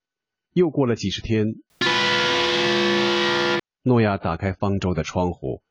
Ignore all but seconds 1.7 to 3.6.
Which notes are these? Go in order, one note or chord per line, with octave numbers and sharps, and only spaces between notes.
F4 B4